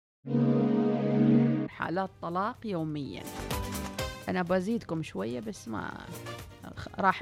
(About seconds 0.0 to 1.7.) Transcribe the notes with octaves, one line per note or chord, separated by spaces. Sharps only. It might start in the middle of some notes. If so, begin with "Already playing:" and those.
C#3 G#3 A#3 B3 D#4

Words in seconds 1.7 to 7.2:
حالات طلاق يوميا. أنا بزيدكم شوية بس ما راح